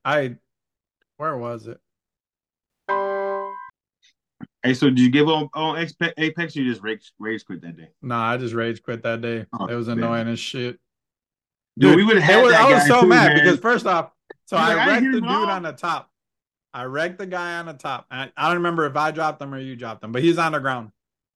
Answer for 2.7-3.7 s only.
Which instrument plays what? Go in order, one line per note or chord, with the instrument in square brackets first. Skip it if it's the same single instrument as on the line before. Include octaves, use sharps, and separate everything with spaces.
[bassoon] G3 [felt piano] B5 C6 G6